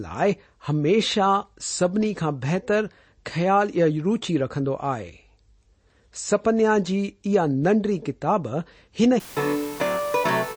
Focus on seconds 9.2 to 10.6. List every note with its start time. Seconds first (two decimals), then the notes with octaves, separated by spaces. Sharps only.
9.37 D3 F#3 B3 A4
9.80 A2 F#3 C4 D5
10.14 B4
10.25 C3 F#3 A3 A4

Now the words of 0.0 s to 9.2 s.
لائے ہمیشہ سبنی کا بہتر خیال یا روچی رکھے सपन्या जी इहा नंढड़ी किताब हिन